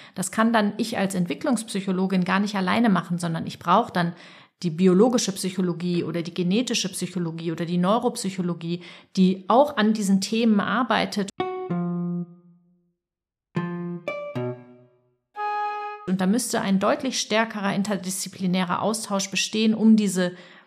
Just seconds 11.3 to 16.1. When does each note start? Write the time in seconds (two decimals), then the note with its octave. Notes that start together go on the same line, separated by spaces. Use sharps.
11.40 F#4
11.70 F3
13.56 F3
14.08 D5
14.35 B2
15.38 G#4 G#5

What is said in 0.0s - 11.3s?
Das kann dann ich als Entwicklungspsychologin gar nicht alleine machen, sondern ich brauche dann die biologische Psychologie oder die genetische Psychologie oder die Neuropsychologie, die auch an diesen Themen arbeitet.